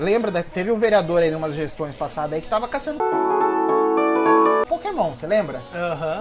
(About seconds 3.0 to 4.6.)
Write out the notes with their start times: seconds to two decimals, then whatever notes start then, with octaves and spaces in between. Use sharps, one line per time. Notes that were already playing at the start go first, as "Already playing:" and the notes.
Already playing: F#4 A4 B4
3.12 F#3 A3 C#4 E4
3.30 G#4
3.40 A4
3.68 A3 C#4 E4 C#5
3.97 D5
4.15 B4
4.26 A3 E4 C#5
4.45 D5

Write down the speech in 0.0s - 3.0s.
É, lembra, da, teve um vereador aí em umas gestões passadas aí que tava caçando